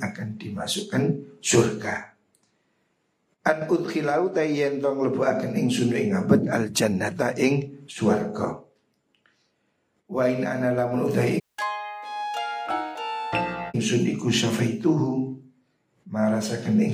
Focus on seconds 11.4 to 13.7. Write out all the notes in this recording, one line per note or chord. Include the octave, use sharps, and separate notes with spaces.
G#4 D#5 C6
G#5
A#4 F5
D#4 F#5 G#5 E6
A#4 A5
B1 F3 E7